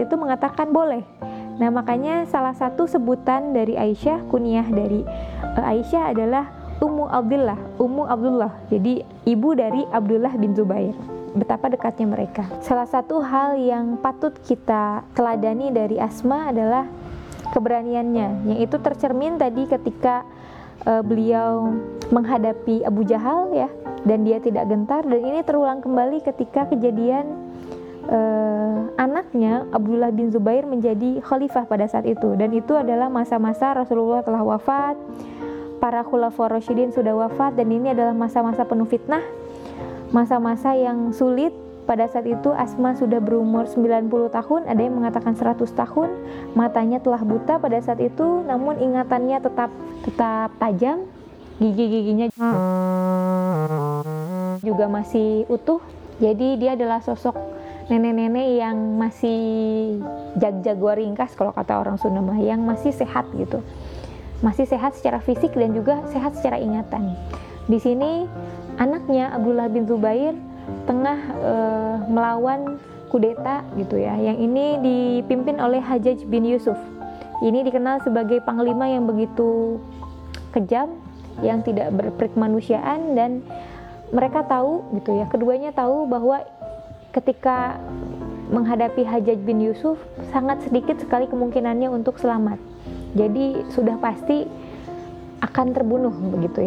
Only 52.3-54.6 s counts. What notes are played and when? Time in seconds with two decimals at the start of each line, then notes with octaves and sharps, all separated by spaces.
52.39 A#3
52.52 D#3
52.55 F#3
53.55 D#3
53.68 D#3
53.79 D3
54.04 D#3
54.29 F#3